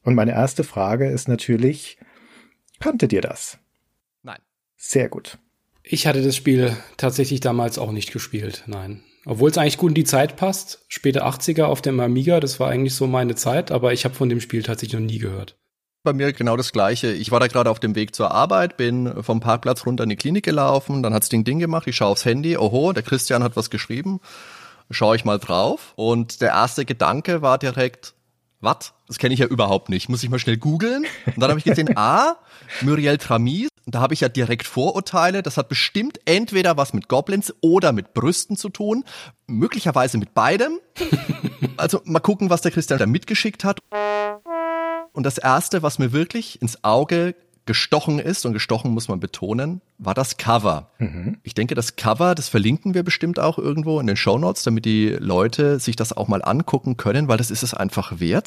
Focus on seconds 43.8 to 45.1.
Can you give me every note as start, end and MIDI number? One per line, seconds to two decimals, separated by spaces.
43.94 44.32 56
44.49 45.01 64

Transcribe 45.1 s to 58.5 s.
Und das erste, was mir wirklich ins Auge gestochen ist, und gestochen muss man betonen, war das Cover. Mhm. Ich denke, das Cover, das verlinken wir bestimmt auch irgendwo in den Show Notes, damit die Leute sich das auch mal angucken können, weil das ist es einfach wert.